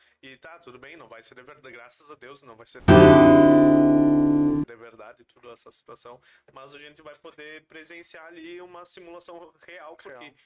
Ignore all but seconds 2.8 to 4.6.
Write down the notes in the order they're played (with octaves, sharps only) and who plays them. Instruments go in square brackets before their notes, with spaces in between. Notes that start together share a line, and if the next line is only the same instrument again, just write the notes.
[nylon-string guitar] D3 C4 D#4 E4 F#4 G4